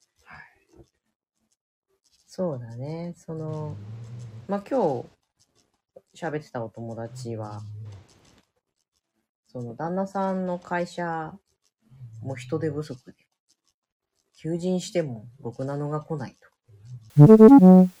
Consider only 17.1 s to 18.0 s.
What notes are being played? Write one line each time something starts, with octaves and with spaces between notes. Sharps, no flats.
D3
A3
A3
C#4
F#3